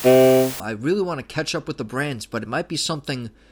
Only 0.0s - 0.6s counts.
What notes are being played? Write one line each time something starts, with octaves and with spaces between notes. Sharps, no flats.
C3